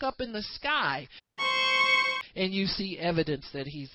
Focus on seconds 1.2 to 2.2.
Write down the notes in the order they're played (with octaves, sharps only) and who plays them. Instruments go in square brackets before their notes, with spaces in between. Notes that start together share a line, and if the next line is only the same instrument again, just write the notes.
[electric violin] C5 C#6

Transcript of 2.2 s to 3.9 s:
and you see evidence that He's